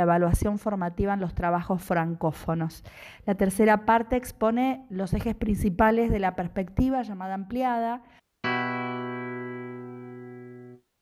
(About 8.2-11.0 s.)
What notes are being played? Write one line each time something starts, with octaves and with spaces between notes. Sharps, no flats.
B2 E4 F#4 G4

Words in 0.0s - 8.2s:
evaluación formativa en los trabajos francófonos. La tercera parte expone los ejes principales de la perspectiva llamada ampliada